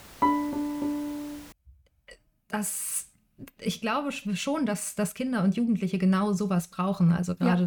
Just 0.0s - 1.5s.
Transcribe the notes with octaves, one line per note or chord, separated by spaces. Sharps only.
D4 B5
D4
D4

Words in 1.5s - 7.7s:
das, ich glaube sch- schon, dass, dass Kinder und Jugendliche genau sowas brauchen. Also gerade Ja.